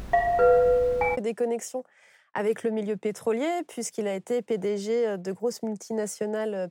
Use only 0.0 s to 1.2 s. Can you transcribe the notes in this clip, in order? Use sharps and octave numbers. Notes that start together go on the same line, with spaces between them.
F5
B4
G#5